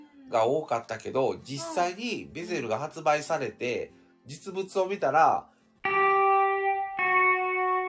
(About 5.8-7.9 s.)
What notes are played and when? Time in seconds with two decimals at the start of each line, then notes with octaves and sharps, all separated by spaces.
5.85 G4
6.99 F#4